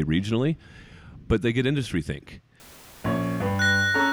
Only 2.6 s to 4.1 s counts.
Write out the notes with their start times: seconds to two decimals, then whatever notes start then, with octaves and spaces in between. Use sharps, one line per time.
3.04 A#1 C#4 C#5
3.40 G2 B4
3.59 F#6 A#6
3.94 C#4 A4 A#5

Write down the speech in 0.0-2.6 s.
regionally, but they get industry think.